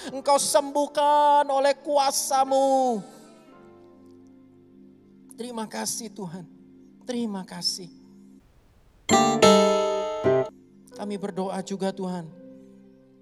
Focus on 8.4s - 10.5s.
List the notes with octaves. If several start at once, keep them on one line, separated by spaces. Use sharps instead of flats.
D3 A3 A#3 G4 C6
G3 D#4 G#4 A4
C3 G4